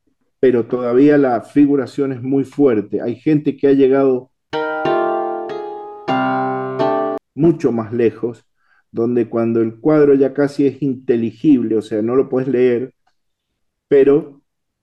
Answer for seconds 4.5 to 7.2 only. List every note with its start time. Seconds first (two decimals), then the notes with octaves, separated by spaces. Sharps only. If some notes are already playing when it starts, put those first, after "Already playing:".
4.53 D#4 A#4 G5 B5
4.85 A3 F4 G4 F5
5.49 G#4
6.08 C3 G3 F5
6.79 A3 D4 G4